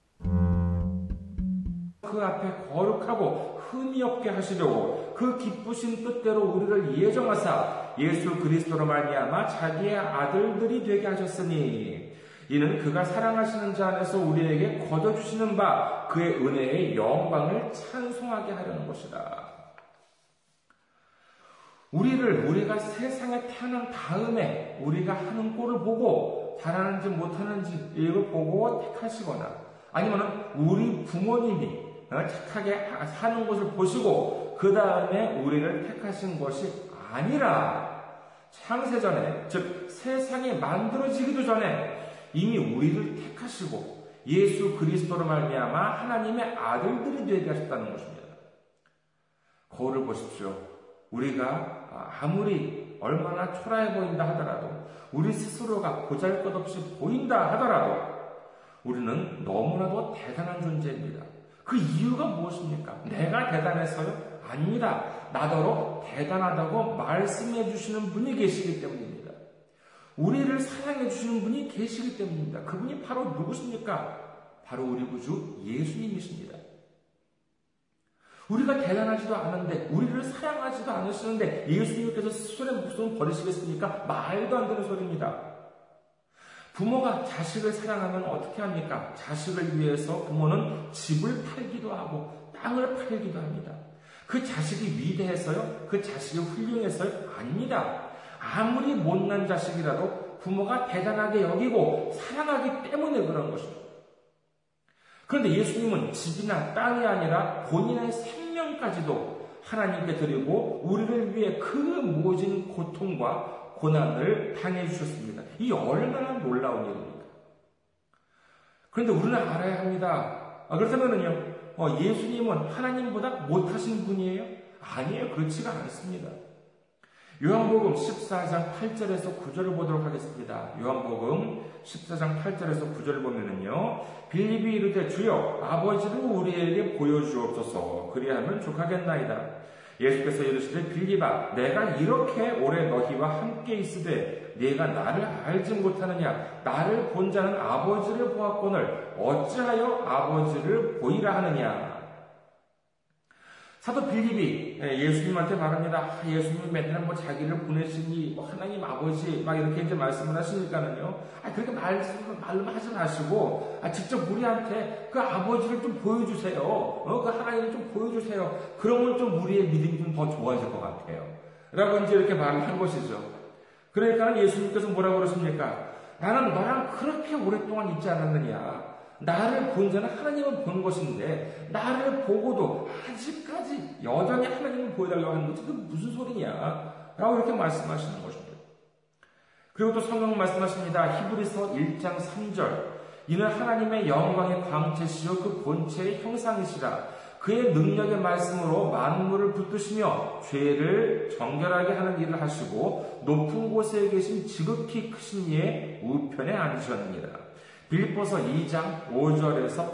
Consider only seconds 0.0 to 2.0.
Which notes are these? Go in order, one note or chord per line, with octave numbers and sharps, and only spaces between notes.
F2 F#3
G3
F#3
G3
F#3
F3